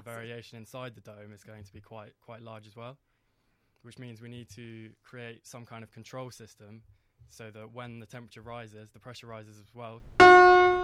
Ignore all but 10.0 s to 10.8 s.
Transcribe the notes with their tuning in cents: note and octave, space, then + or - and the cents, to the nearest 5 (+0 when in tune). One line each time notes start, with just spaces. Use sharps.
F#4 -40